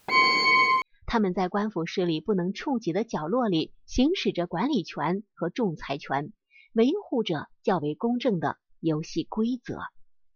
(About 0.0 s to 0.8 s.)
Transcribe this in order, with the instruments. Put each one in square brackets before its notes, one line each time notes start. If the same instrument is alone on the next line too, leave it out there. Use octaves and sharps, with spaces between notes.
[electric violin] C6 C#7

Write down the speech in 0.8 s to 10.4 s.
他们在官府势力不能触及的角落里，行使着管理权和仲裁权，维护着较为公正的游戏规则。